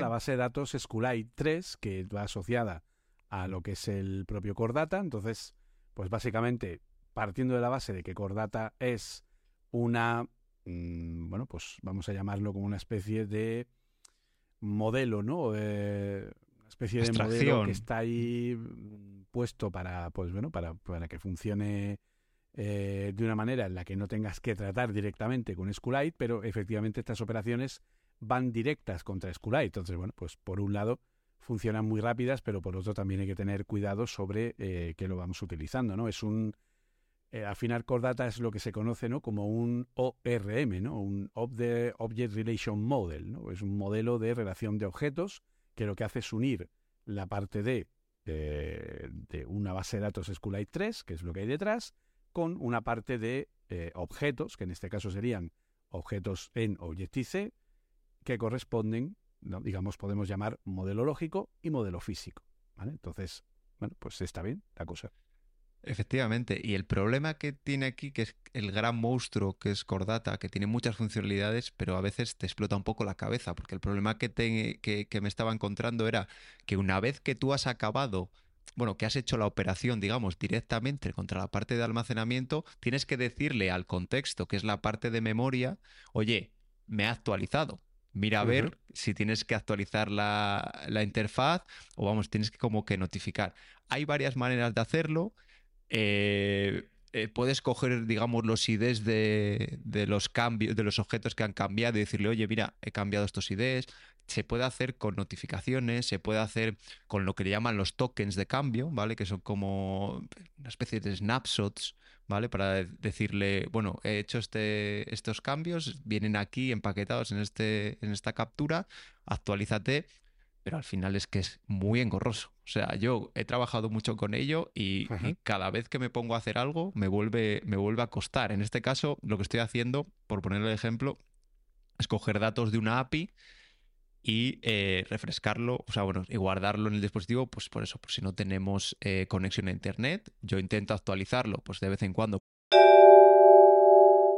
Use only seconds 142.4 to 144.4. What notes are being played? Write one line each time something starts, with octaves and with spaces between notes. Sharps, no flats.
F#4 G4 D5 E5 G#5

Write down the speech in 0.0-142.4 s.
La base de datos SQLite 3, que va asociada a lo que es el propio Core Data, entonces, pues básicamente, partiendo de la base de que Core Data es una, mm, bueno, pues vamos a llamarlo como una especie de modelo, ¿no? Eh, una especie de modelo que está ahí mm, puesto para, pues bueno, para, para que funcione eh, de una manera en la que no tengas que tratar directamente con SQLite, pero efectivamente estas operaciones van directas contra SQLite. Entonces, bueno, pues por un lado funcionan muy rápidas, pero por otro también hay que tener cuidado sobre eh, qué lo vamos utilizando, ¿no? Es un eh, al final Core Data es lo que se conoce ¿no? como un ORM, ¿no? un Object Relation Model. ¿no? Es un modelo de relación de objetos que lo que hace es unir la parte de, de una base de datos SQLite 3, que es lo que hay detrás, con una parte de eh, objetos, que en este caso serían objetos en Objective-C, que corresponden, digamos, podemos llamar modelo lógico y modelo físico. ¿vale? Entonces, bueno, pues está bien la cosa. Efectivamente, y el problema que tiene aquí, que es el gran monstruo que es Cordata, que tiene muchas funcionalidades, pero a veces te explota un poco la cabeza, porque el problema que, que, me estaba encontrando era que una vez que tú has acabado bueno, que has hecho la operación, digamos, directamente contra la parte de almacenamiento, tienes que decirle al contexto, que es la parte de memoria, oye, me ha actualizado. Mira a ver si tienes que actualizar la, la, interfaz o vamos, tienes que como que notificar. Hay varias maneras de hacerlo. Eh, eh, puedes coger, digamos, los IDs de, los cambios, de los objetos que han cambiado y decirle, oye, mira, he cambiado estos IDs. Se puede hacer con notificaciones, se puede hacer con lo que le llaman los tokens de cambio, ¿vale? Que son como una especie de snapshots, ¿vale? Para decirle, bueno, he hecho este, estos cambios, vienen aquí empaquetados en, este, en esta captura, actualízate pero al final es que es muy engorroso. O sea, yo he trabajado mucho con ello y, cada vez que me pongo a hacer algo me vuelve, me vuelve a costar. En este caso, lo que estoy haciendo, por ponerle el ejemplo, es coger datos de una API y eh, refrescarlo, o sea, bueno, y guardarlo en el dispositivo, pues por eso, por si no tenemos eh, conexión a internet, yo intento actualizarlo, pues de vez en cuando,